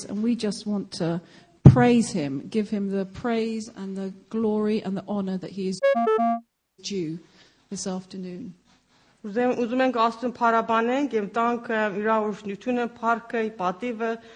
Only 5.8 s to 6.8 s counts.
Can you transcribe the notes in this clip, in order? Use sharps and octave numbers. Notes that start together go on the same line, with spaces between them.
C#5
A#3
A4
A#3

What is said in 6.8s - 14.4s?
due this afternoon. Ուզում ենք Աստծուն փառաբանենք եւ տանք իր օրհնությունը, փառքը, պատիվը,